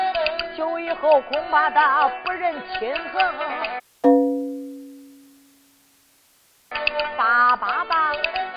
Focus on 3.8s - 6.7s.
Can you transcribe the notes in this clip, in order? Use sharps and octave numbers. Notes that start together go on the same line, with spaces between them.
C#4 B4 F5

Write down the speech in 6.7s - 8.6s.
八八八，